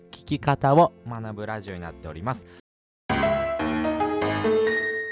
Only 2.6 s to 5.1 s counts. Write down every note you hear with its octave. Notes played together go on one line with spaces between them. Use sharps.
C#2
E5
D#2
D#4
G#4
G#1
A3
A#6